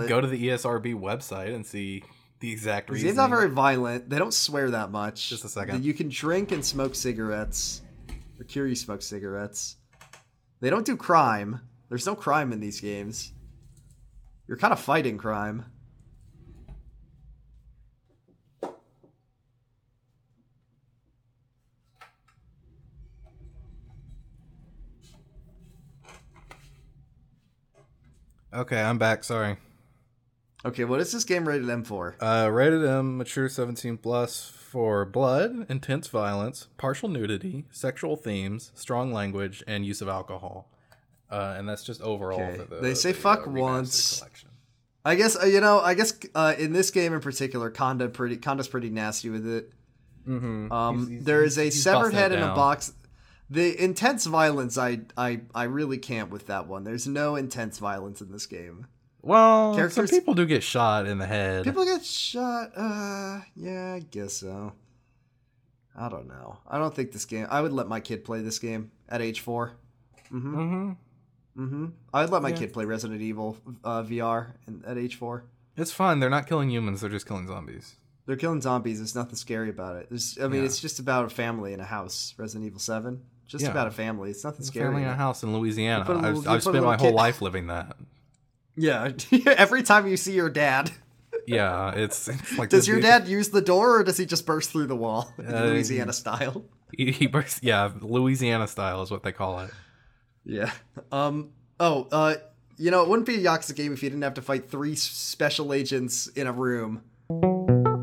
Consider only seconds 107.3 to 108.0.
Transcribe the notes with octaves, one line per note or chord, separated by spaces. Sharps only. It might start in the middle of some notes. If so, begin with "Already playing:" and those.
Already playing: E3
F#3
B2
A4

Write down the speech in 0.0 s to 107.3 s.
can go to the ESRB website and see the exact reason. It's not very violent. They don't swear that much. Just a second. You can drink and smoke cigarettes. Or Kiryu smokes cigarettes. They don't do crime. There's no crime in these games. You're kind of fighting crime. Okay, I'm back. Sorry. Okay, what is this game rated M for? Uh, rated M, mature 17 plus for blood, intense violence, partial nudity, sexual themes, strong language, and use of alcohol. Uh, and that's just overall. Okay, the, they say the, fuck uh, once. collection. I guess uh, you know. I guess uh, in this game in particular, Kanda pretty Kanda's pretty nasty with it. Mhm. Um, He's- he's- there is a severed head in a box. The intense violence, I, I, I really can't with that one. There's no intense violence in this game. Well, Characters- some people do get shot in the head. People get shot. Uh, yeah, I guess so. I don't know. I don't think this game. I would let my kid play this game at age four. mm-hmm Mm-hmm. I would let my Yeah. kid play Resident Evil uh, VR in, at age four. It's fine. They're not killing humans. They're just killing zombies. They're killing zombies. There's nothing scary about it. There's, I mean, Yeah. it's just about a family in a house. Resident Evil Seven. Just Yeah. about a family. It's nothing It's scary. family in a house in Louisiana. a I've, I've spent my whole life living that. Yeah. Every time you see your dad, Yeah, it's, it's like does your dude- dad use the door or does he just burst through the wall, Uh, Louisiana style? He, he bursts, yeah, Louisiana style is what they call it. Yeah. Um. Oh. Uh. You know, it wouldn't be a Yakuza game if you didn't have to fight three special agents in a room,